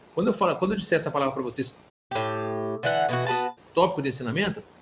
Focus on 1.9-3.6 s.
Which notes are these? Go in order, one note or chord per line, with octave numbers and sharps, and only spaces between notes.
A2 G4
D3 E3 F#5
B2 E3 F#4
B3 F#4 B4 A5